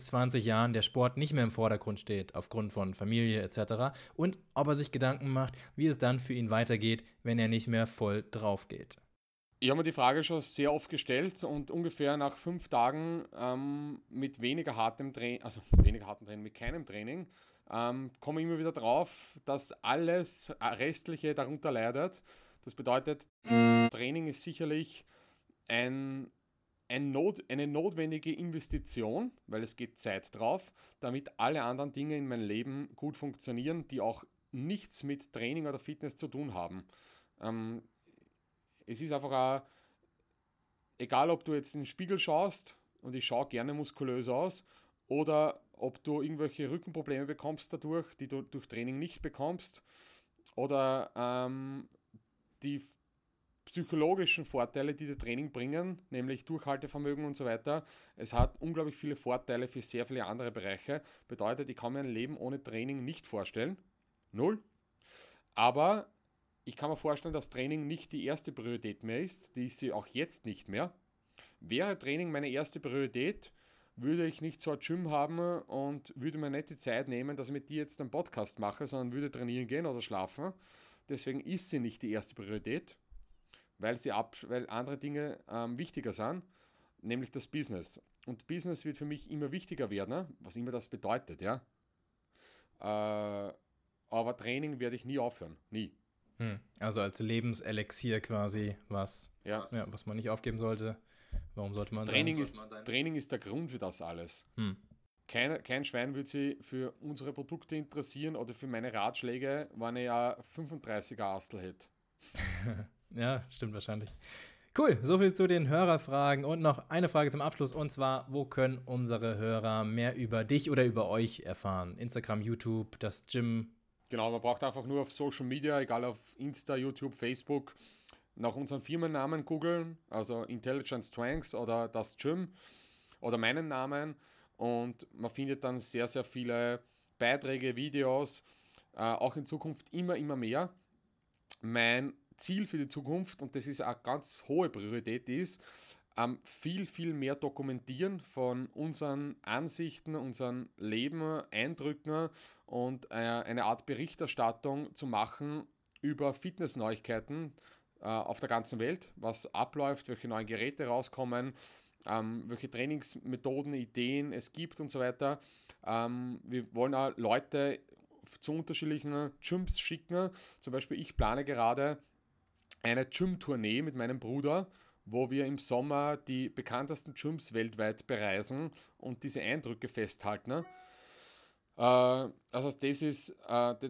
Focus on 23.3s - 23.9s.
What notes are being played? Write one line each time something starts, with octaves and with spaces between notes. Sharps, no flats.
A#2 A#3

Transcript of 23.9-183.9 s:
Training ist sicherlich ein, ein Not, eine notwendige Investition, weil es geht Zeit drauf, damit alle anderen Dinge in meinem Leben gut funktionieren, die auch nichts mit Training oder Fitness zu tun haben. Ähm, es ist einfach auch egal ob du jetzt in den Spiegel schaust und ich schaue gerne muskulös aus oder ob du irgendwelche Rückenprobleme bekommst dadurch, die du durch Training nicht bekommst oder ähm, die psychologischen Vorteile, die der Training bringen, nämlich Durchhaltevermögen und so weiter. Es hat unglaublich viele Vorteile für sehr viele andere Bereiche. Bedeutet, ich kann mir ein Leben ohne Training nicht vorstellen. Null. Aber ich kann mir vorstellen, dass Training nicht die erste Priorität mehr ist. Die ist sie auch jetzt nicht mehr. Wäre Training meine erste Priorität, würde ich nicht so ein Gym haben und würde mir nicht die Zeit nehmen, dass ich mit dir jetzt einen Podcast mache, sondern würde trainieren gehen oder schlafen. Deswegen ist sie nicht die erste Priorität, weil, sie ab, weil andere Dinge ähm, wichtiger sind, nämlich das Business. Und Business wird für mich immer wichtiger werden, was immer das bedeutet, ja. Äh, aber Training werde ich nie aufhören, nie. Hm. Also als Lebenselixier quasi, was, ja. ja. was man nicht aufgeben sollte. Warum sollte man Training ist, Training ist der Grund für das alles. Hm. Kein, kein Schwein würde sich für unsere Produkte interessieren oder für meine Ratschläge, wenn ich ja 35er Astel hätte. ja, stimmt wahrscheinlich. Cool, soviel zu den Hörerfragen und noch eine Frage zum Abschluss und zwar, wo können unsere Hörer mehr über dich oder über euch erfahren? Instagram, YouTube, das Gym, Genau, man braucht einfach nur auf Social Media, egal auf Insta, YouTube, Facebook, nach unseren Firmennamen googeln, also Intelligence Tranks oder das Gym oder meinen Namen und man findet dann sehr, sehr viele Beiträge, Videos, äh, auch in Zukunft immer, immer mehr. Mein Ziel für die Zukunft, und das ist eine ganz hohe Priorität, ist, ähm, viel, viel mehr dokumentieren von unseren Ansichten, unseren Leben, Eindrücken und äh, eine Art Berichterstattung zu machen über Fitnessneuigkeiten äh, auf der ganzen Welt, was abläuft, welche neuen Geräte rauskommen, ähm, welche Trainingsmethoden, Ideen es gibt und so weiter. Ähm, wir wollen auch Leute zu unterschiedlichen Gyms schicken. Zum Beispiel, ich plane gerade eine Gym-Tournee mit meinem Bruder wo wir im Sommer die bekanntesten Gyms weltweit bereisen und diese Eindrücke festhalten. Ne? Äh, also das, ist, äh,